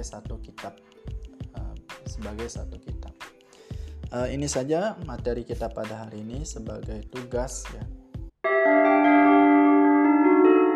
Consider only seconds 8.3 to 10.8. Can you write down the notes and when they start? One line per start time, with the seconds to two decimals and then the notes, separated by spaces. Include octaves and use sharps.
8.44 G4 E5
8.65 D4 F5
8.85 G4 G5
9.04 D4 F5
9.25 G4 F5
9.45 D4
9.65 G4
9.85 D4
10.05 D#4
10.24 F#4
10.44 A4